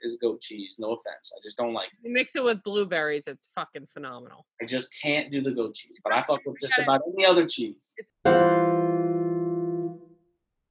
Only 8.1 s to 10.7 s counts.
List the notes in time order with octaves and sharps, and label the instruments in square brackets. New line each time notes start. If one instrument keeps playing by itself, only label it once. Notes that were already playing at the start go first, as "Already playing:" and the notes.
[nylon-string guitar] E3 G3 F4 C5 F5 F#5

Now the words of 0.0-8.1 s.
is goat cheese. No offense, I just don't like. it. You mix it with blueberries. It's fucking phenomenal. I just can't do the goat cheese, but I fuck with just about any other cheese. It's